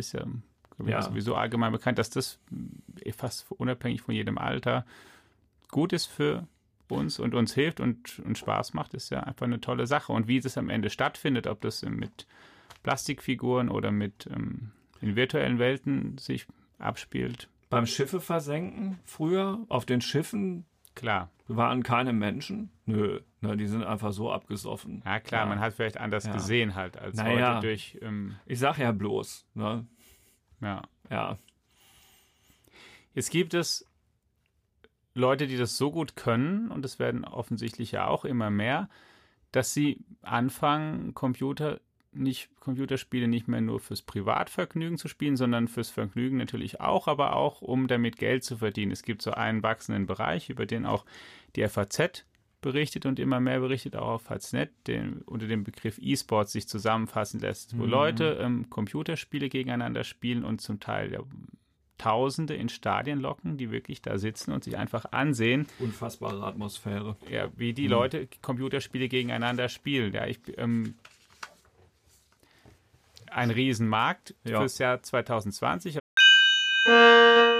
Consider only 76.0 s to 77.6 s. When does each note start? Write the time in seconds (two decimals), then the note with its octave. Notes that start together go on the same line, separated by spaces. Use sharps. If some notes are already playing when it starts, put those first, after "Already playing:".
76.17 G6 D#7 F#7
76.87 A#3